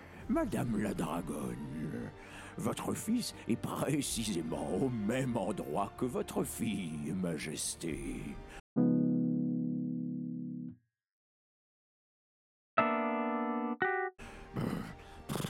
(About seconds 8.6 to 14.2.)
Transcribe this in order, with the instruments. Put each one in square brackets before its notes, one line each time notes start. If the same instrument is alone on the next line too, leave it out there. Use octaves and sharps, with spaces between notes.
[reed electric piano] C#3 F3 G#3 B3 D#4
[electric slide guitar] A#3 B3 D4 E5
F#4 G4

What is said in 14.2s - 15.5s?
Euh,